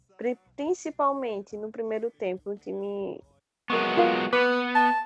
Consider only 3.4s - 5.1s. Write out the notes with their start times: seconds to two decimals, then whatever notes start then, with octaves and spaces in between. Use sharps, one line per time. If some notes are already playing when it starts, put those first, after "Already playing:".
3.70 F#3 G#3 B3 A#4 C#6
3.97 F4 A#4 F5
4.33 B3 B4 D6
4.75 A5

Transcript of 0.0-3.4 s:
pri- principalmente no primeiro tempo, um time